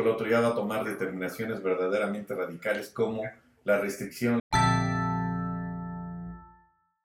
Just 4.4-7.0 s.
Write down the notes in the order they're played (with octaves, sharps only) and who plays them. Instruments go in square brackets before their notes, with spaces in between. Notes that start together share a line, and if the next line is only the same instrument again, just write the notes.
[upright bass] A#1 D3 [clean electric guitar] F2 G4 E5 [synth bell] A5 E6 A6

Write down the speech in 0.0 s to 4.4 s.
la autoridad va a tomar determinaciones verdaderamente radicales como la restricción,